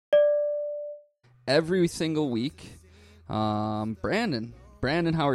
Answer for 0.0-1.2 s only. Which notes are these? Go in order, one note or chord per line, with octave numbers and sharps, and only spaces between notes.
D5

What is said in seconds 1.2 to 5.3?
every single week, um, Brandon. Brandon, how are